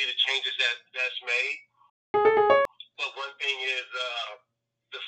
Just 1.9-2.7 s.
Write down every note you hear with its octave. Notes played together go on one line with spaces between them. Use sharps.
G#4
A4
G#4
C#5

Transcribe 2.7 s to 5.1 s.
But one thing is uh, the